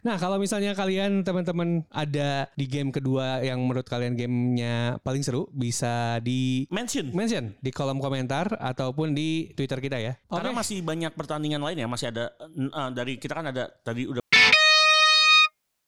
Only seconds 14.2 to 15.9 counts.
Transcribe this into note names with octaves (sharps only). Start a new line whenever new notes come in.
B3 A4
D#5